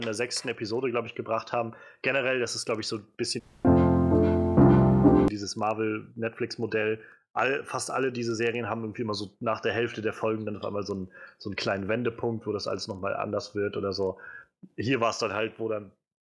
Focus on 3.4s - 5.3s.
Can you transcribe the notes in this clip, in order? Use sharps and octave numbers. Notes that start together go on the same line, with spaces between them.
F2 C3 A3 C4 F4
F2 F3 A3 D4
C2 C3 F3 D4 F4
D2 D3 F3 C4 G4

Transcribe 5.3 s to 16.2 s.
dieses Marvel-Netflix-Modell, all, fast alle diese Serien haben irgendwie immer so nach der Hälfte der Folgen dann auf einmal so, ein, so einen kleinen Wendepunkt, wo das alles nochmal anders wird oder so. Hier war es dann halt, wo dann